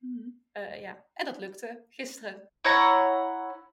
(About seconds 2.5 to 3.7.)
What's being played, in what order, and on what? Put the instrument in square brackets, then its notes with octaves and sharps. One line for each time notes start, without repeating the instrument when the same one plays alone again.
[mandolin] E4 C#5 F#5 A#5